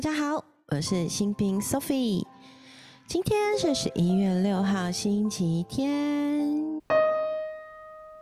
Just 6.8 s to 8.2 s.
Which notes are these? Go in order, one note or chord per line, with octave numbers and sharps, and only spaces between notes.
D#5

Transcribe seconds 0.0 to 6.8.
大家好，我是新兵 Sophie。今天是十一月六号，星期天。